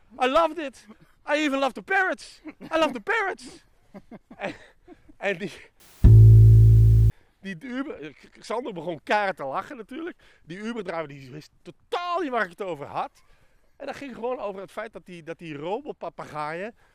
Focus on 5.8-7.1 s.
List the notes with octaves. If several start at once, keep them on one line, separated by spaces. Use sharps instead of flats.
A1